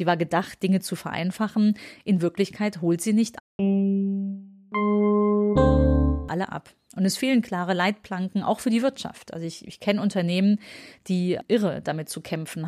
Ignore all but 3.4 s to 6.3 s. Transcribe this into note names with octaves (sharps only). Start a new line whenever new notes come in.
G3
G#3 C6
D2 D3 C4 C5